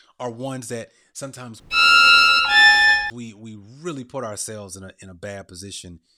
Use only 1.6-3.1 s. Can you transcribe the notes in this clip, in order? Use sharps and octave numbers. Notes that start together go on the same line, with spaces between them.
E6 F6
G#5 A6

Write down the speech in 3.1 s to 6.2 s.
we we really put ourselves in a in a bad position